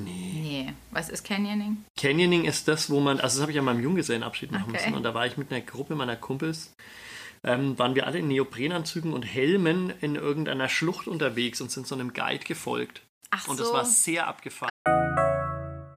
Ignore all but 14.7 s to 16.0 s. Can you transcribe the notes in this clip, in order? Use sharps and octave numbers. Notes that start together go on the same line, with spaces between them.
E2 C#3 E3 D#5 F#5
C#5 E5